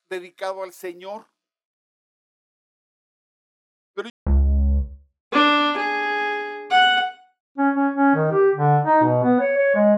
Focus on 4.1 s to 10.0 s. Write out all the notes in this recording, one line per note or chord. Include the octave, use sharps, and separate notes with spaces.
C#2
D4
G#4
F#5
C#4
C#4
C#4
D#3
G4
D3
D#4
B2
B3
C#5
C#5
G#3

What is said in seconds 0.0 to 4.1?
dedicado al Señor. Pero